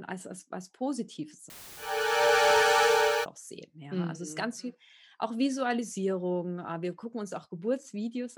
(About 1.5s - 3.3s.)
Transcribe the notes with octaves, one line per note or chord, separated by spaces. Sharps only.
A4 A#4 D5 G5 G#5 F#6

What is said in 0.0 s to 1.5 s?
als, als was Positives